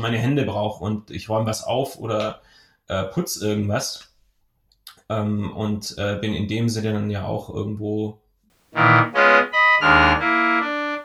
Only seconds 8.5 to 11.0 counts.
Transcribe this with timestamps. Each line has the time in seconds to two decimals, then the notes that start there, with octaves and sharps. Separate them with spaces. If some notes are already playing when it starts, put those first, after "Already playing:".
8.74 A#2 D#3 E3
9.14 G#3 B3 C#4 F4 D#5
9.52 D#5 B5
9.81 D#2 G#3 D4 F6
10.19 A#3 E4
10.60 D4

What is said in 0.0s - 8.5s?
meine Hände brauche und ich räume was auf oder äh, putz irgendwas. Ähm, und äh, bin in dem Sinne dann ja auch irgendwo,